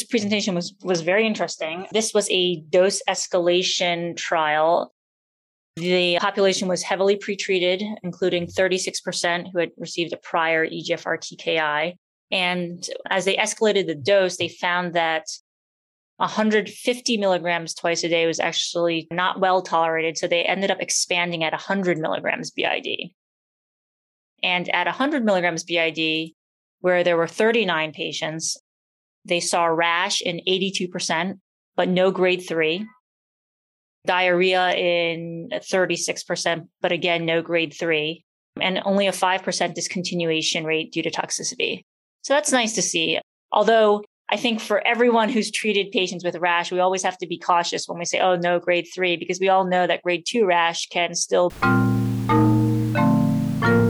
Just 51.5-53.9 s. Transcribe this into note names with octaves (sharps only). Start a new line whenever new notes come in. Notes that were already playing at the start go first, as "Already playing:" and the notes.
A#2 G3 C4 F4
A#2 A3 D#4 A#4
D3 F3 A3 C4
A2 F3 A#3 F4 A#4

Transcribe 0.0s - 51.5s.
presentation was was very interesting. This was a dose escalation trial. The population was heavily pretreated, including 36% who had received a prior EGFR TKI. And as they escalated the dose, they found that 150 milligrams twice a day was actually not well tolerated. So they ended up expanding at 100 milligrams BID. And at 100 milligrams BID, where there were 39 patients, they saw rash in 82%, but no grade three. Diarrhea in 36%, but again, no grade three. And only a 5% discontinuation rate due to toxicity. So that's nice to see. Although I think for everyone who's treated patients with rash, we always have to be cautious when we say, oh, no, grade three, because we all know that grade two rash can still